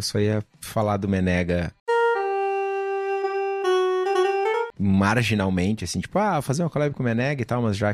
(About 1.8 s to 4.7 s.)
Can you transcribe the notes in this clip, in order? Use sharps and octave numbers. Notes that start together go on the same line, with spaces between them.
A#4
G4
G4
F#4
G4
F#4
G4
A4
A#4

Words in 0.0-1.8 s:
só ia falar do Menega